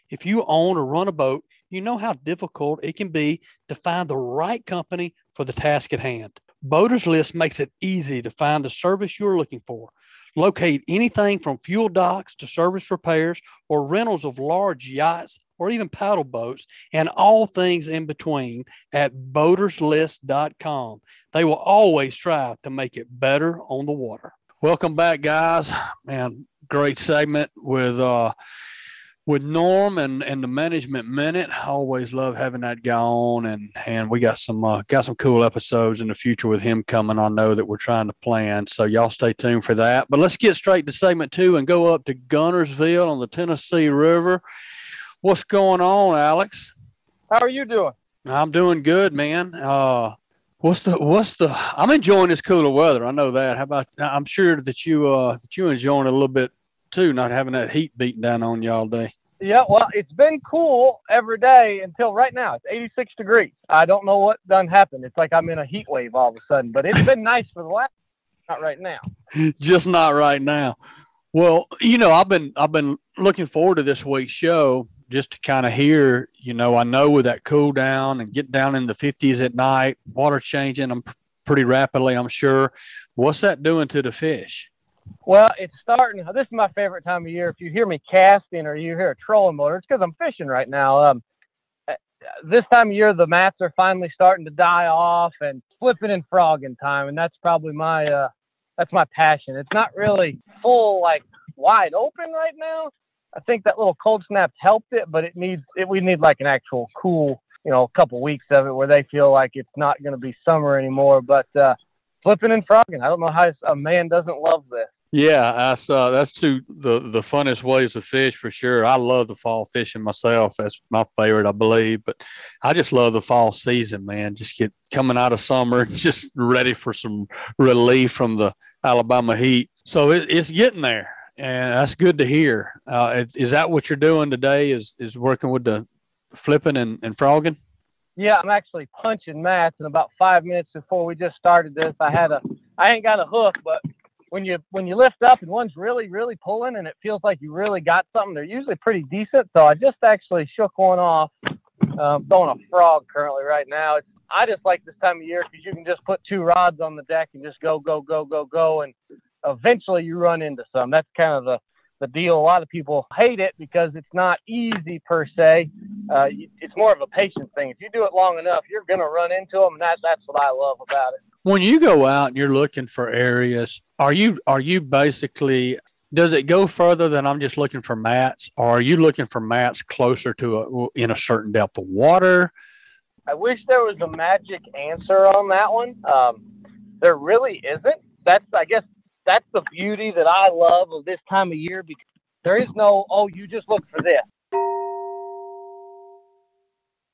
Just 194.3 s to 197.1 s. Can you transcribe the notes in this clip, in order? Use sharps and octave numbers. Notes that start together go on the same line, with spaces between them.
G4 F5 A#5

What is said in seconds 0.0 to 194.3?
If you own or run a boat, you know how difficult it can be to find the right company for the task at hand. Boaters List makes it easy to find the service you're looking for. Locate anything from fuel docks to service repairs or rentals of large yachts or even paddle boats and all things in between at boaterslist.com. They will always strive to make it better on the water. Welcome back, guys. Man, great segment with uh with Norm and, and the management minute. I always love having that guy on, and and we got some uh, got some cool episodes in the future with him coming. I know that we're trying to plan, so y'all stay tuned for that. But let's get straight to segment two and go up to Guntersville on the Tennessee River. What's going on, Alex? How are you doing? I'm doing good, man. Uh, what's the what's the? I'm enjoying this cooler weather. I know that. How about? I'm sure that you uh that you enjoying it a little bit too, not having that heat beating down on you all day. Yeah, well, it's been cool every day until right now. It's 86 degrees. I don't know what done happened. It's like I'm in a heat wave all of a sudden, but it's been nice for the last. Not right now. Just not right now. Well, you know, I've been I've been looking forward to this week's show just to kind of hear. You know, I know with that cool down and get down in the 50s at night, water changing them pretty rapidly. I'm sure. What's that doing to the fish? Well, it's starting. This is my favorite time of year. If you hear me casting or you hear a trolling motor, it's because I'm fishing right now. Um, uh, this time of year, the mats are finally starting to die off and flipping and frogging time, and that's probably my uh, that's my passion. It's not really full like wide open right now. I think that little cold snap helped it, but it needs it. We need like an actual cool, you know, couple weeks of it where they feel like it's not going to be summer anymore. But uh, flipping and frogging. I don't know how a man doesn't love this. Yeah, that's uh, that's two the the funnest ways to fish for sure. I love the fall fishing myself. That's my favorite, I believe. But I just love the fall season, man. Just get coming out of summer, just ready for some relief from the Alabama heat. So it, it's getting there, and that's good to hear. Uh, is that what you're doing today? Is is working with the flipping and, and frogging? Yeah, I'm actually punching mats. And about five minutes before we just started this, I had a I ain't got a hook, but when you when you lift up and one's really really pulling and it feels like you really got something, they're usually pretty decent. So I just actually shook one off. Um, throwing a frog currently right now. It's, I just like this time of year because you can just put two rods on the deck and just go go go go go, and eventually you run into some. That's kind of the the deal. A lot of people hate it because it's not easy per se. Uh, it's more of a patience thing. If you do it long enough, you're going to run into them, and that, that's what I love about it when you go out and you're looking for areas, are you are you basically does it go further than I'm just looking for mats, or are you looking for mats closer to a, in a certain depth of water? I wish there was a magic answer on that one. Um, there really isn't. That's I guess that's the beauty that I love of this time of year because there is no oh you just look for this.